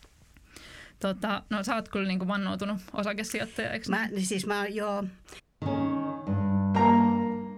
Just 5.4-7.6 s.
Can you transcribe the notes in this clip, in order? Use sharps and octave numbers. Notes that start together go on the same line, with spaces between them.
D#3 C#4
G2
A#3 A#5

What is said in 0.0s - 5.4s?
Tota, no sä oot kyllä niin vannoutunut osakesijoittaja, eikö mä, niin siis mä joo,